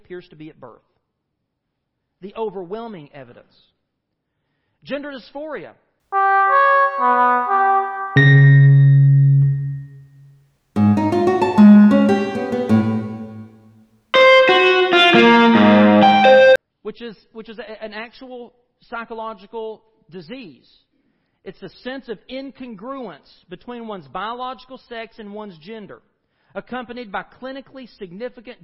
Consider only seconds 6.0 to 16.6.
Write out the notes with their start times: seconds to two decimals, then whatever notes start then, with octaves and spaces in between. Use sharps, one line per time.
6.13 G4
6.50 C#5
7.01 B3
7.49 G4
8.16 C#3 A#6
10.76 G#2
10.97 D#4
11.12 F4
11.27 F#4
11.42 A5
11.58 G#3
11.91 C#4
12.09 G4
12.35 B3
12.52 B3
12.69 A2
14.15 C5
14.49 F#4
14.93 F4
15.15 A#3
15.55 G#2
16.03 G5
16.25 C5